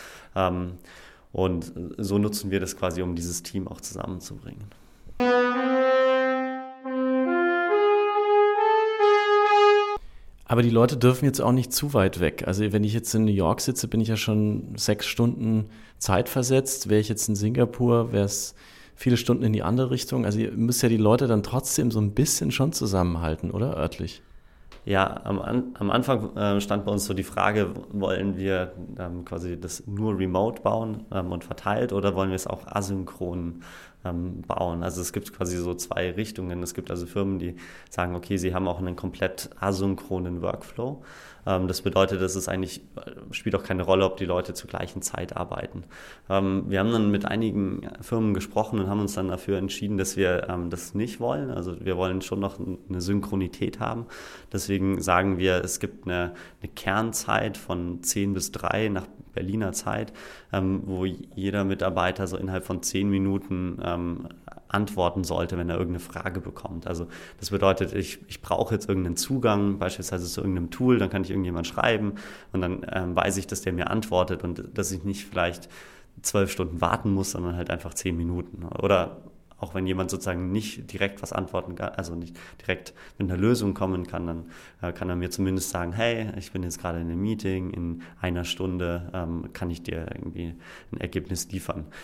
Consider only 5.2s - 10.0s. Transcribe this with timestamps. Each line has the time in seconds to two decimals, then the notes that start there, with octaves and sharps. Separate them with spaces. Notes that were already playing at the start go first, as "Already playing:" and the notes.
Already playing: B3
5.54 C4
6.84 C4
7.26 F4
7.69 G#4
8.13 G#4
8.56 A4
8.99 G#4
9.42 G#4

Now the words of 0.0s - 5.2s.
Ähm, und so nutzen wir das quasi, um dieses Team auch zusammenzubringen.